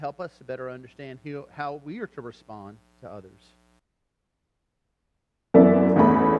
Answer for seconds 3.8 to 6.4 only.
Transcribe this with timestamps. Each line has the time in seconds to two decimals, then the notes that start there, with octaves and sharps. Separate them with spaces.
5.54 F#2 E3 B3 A#4 D5 E5
5.96 A1 E2 A3 B5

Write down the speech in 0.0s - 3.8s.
help us to better understand how we are to respond to others